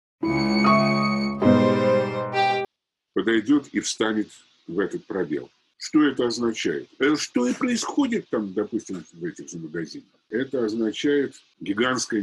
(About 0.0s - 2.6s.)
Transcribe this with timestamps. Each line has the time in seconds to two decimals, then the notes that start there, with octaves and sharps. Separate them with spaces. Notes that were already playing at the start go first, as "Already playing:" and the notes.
0.23 C#2 E4 C#7
0.64 E5 C#6 D#6
1.42 G#2 B2 G3 C5
2.34 G4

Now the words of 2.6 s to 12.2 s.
подойдет и встанет в этот пробел. Что это означает? Э, что и происходит там, допустим, в этих же магазинах? Это означает гигантское